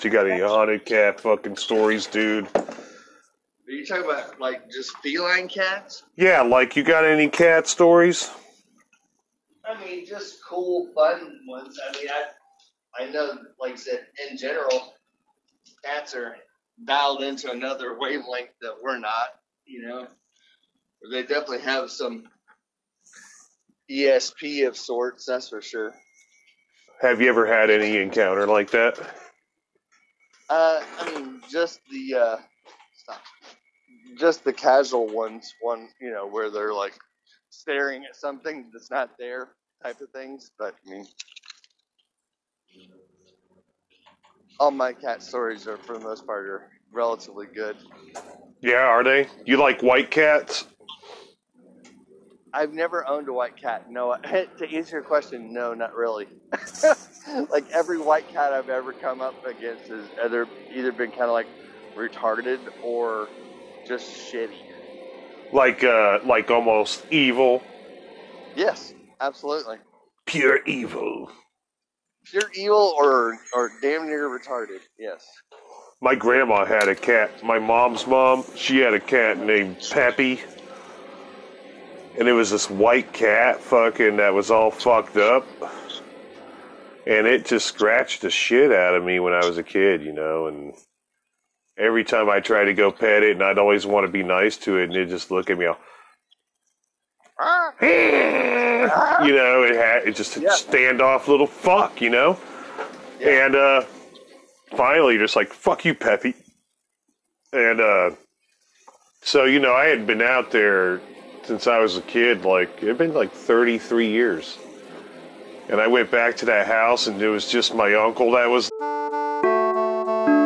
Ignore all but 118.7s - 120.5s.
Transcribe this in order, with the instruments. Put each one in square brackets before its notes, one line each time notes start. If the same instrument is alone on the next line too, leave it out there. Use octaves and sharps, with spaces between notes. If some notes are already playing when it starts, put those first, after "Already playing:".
Already playing: [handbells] A4
[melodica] D4
D4
[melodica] A3 [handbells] F#4
[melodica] A3
A3
[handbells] D4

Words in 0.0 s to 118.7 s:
You got any haunted cat fucking stories, dude? Are you talking about like just feline cats? Yeah, like you got any cat stories? I mean, just cool, fun ones. I mean, I I know, like I said, in general, cats are dialed into another wavelength that we're not. You know, they definitely have some ESP of sorts. That's for sure. Have you ever had any encounter like that? Uh, I mean, just the uh, stop. Just the casual ones. One, you know, where they're like staring at something that's not there, type of things. But I mean, all my cat stories are, for the most part, are relatively good. Yeah, are they? You like white cats? I've never owned a white cat. No, to answer your question, no, not really. like every white cat I've ever come up against has either either been kind of like retarded or just shitty. Like uh like almost evil? Yes, absolutely. Pure evil. Pure evil or or damn near retarded. Yes. My grandma had a cat. My mom's mom, she had a cat named Peppy. And it was this white cat fucking that was all fucked up. And it just scratched the shit out of me when I was a kid, you know, and every time I tried to go pet it and I'd always want to be nice to it and it'd just look at me all you know, it had it just a Yeah. standoff little fuck, you know? Yeah. And uh finally just like fuck you, Peppy. And uh so, you know, I had been out there since I was a kid, like it had been like thirty three years. And I went back to that house and it was just my uncle that was